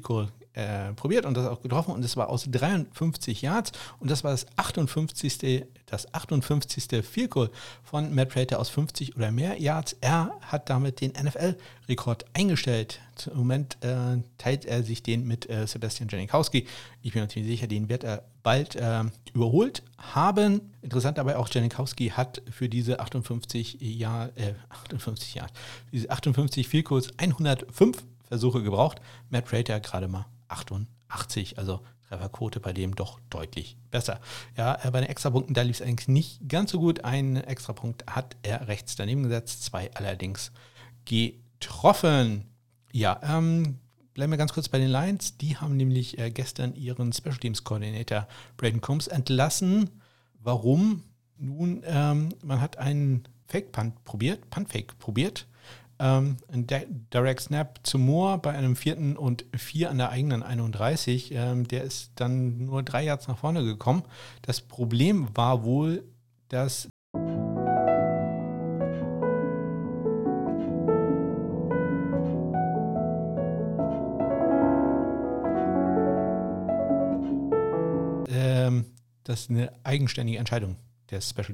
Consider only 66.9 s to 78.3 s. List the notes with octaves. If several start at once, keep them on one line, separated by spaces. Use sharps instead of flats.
A1 E4
A2
B3 F#4
F#5
E3 E5
E5
A1
A2
B3
E3
E1 C#5
E2
A3 B4
C#3
E1
E2
A3 A4
C#3 F#4
F#1 E4
E2
F#1 A4
C#3
F#1
E2
F#1 B4
C#3
E2 C#5
B2
E2 F#5
A3
E2 E5
B2
E2 C#5
A3
C#2 E5
B2
C#2 E5
C#5
B3 E4
C#4
C#2
B2
C#2
B3
F#1 E4
F#4
F#2 F#4
C#4
F#1 F#4
A4
C#3 C#5
E5
F#1 E5
F#2
F#1 E5
C#5
C#3 E5
C#5
C#2
C#3
C#2 A4
E3
C#2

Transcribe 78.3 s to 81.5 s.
ähm, das eine eigenständige Entscheidung des Special